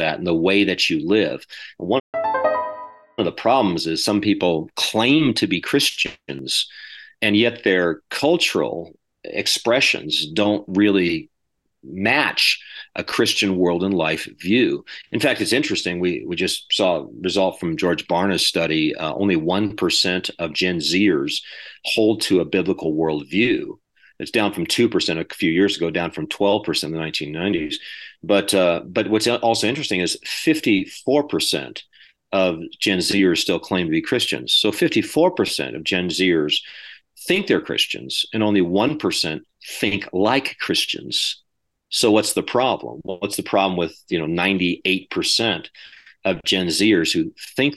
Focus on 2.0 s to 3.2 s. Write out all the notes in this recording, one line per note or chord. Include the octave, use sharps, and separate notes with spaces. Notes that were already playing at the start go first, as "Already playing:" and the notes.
E5
A5
C5
D#5
B5